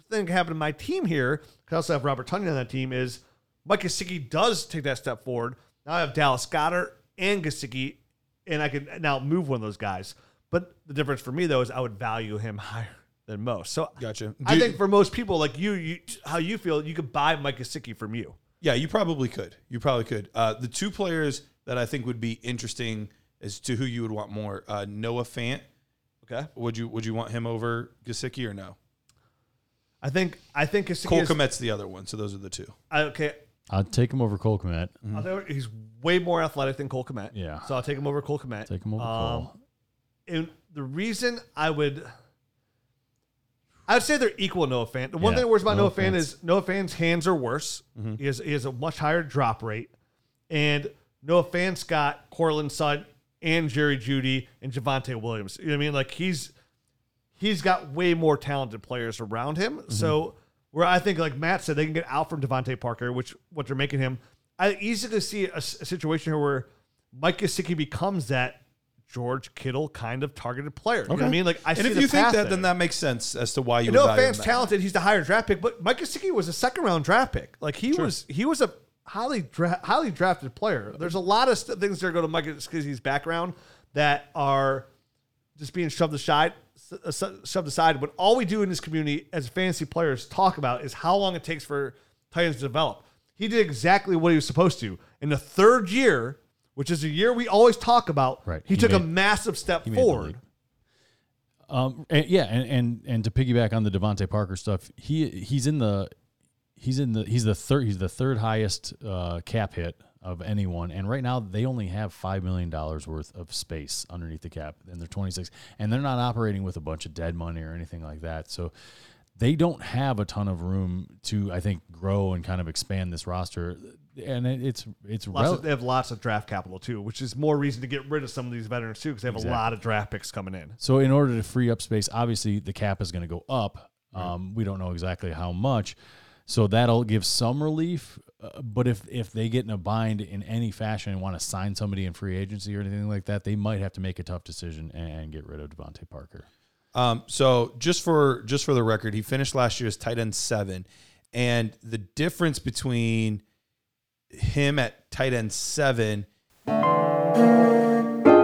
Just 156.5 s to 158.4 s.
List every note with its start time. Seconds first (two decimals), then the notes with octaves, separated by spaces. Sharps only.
156.67 D3 A3
156.83 E3 C6
157.35 A#3
158.25 C#4 D4 F4 G#4 A4 D#5 G5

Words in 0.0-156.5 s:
thing that happened to my team here, 'cause I also have Robert Tonyan on that team, is Mike Gesicki does take that step forward. Now I have Dallas Goedert and Gesicki, and I can now move one of those guys. But the difference for me though is I would value him higher than most. So Gotcha. I Do- think for most people like you, you how you feel, you could buy Mike Gesicki from you. Yeah, you probably could. You probably could. Uh, the two players that I think would be interesting as to who you would want more, uh, Noah Fant. Okay, Would you would you want him over Gesicki or no? I think I think Gesicki Cole is, Kmet's the other one. So those are the two. I- okay. I'll take him over Cole Kmet. I'll tell you, he's way more athletic than Cole Kmet. Yeah. so I'll take him over Cole Kmet. Take him over Um, Cole. and the reason I would, I would say they're equal. Noah Fant. The one Yeah, thing worse about Noah, Noah Fant Fant's- is Noah Fant's hands are worse. He has he has a much higher drop rate, and Noah Fant's got Courtland Sutton and Jerry Jeudy and Javonte Williams. You know what I mean? Like he's he's got way more talented players around him. Mm-hmm. So where I think, like Matt said, they can get out from DeVante Parker, which what they're making him. I easily see a, s- a situation here where Mike Gesicki becomes that George Kittle kind of targeted player. You know what I mean? Like I and if you think that, there. then that makes sense as to why you. You know, fans talented. He's the higher draft pick, but Mike Gesicki was a second round draft pick. Like he was, he was a highly dra- highly drafted player. There's a lot of st- things that go to Mike Gesicki's background that are just being shoved aside, uh, s- shoved aside. But all we do in this community as fantasy players talk about is how long it takes for Titans to develop. He did exactly what he was supposed to. In the third year, which is a year we always talk about, Right. he, He took a massive step forward. Um, and, yeah, and, and and to piggyback on the DeVante Parker stuff, he he's in the he's in the he's the third he's the third highest uh, cap hit of anyone, and right now they only have five million dollars worth of space underneath the cap, and they're twenty six, and they're not operating with a bunch of dead money or anything like that, so. They don't have a ton of room to, I think, grow and kind of expand this roster, and it, it's it's Lots rel- of, they have lots of draft capital too, which is more reason to get rid of some of these veterans too, because they have Exactly. a lot of draft picks coming in. So in order to free up space, obviously the cap is going to go up. Um, we don't know exactly how much, so that'll give some relief. Uh, but if if they get in a bind in any fashion and want to sign somebody in free agency or anything like that, they might have to make a tough decision and get rid of DeVante Parker. Um, so just for just for the record, he finished last year as tight end seven, and the difference between him at tight end seven